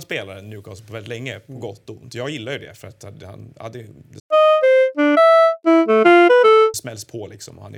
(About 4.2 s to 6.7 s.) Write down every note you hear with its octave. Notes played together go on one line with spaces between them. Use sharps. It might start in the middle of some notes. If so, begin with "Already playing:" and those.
D#5
C5
D4
E5
E4
A3
F4
B4
A4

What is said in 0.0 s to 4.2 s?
spelaren i Newcastle på väldigt länge, på gott och ont. Jag gillar ju det, för att han, ja, det, det